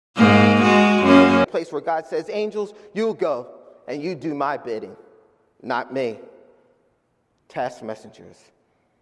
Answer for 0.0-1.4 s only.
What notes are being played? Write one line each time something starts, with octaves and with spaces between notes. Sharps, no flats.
G#2 A#3
G#3 F#4
F#2 A#3 C#4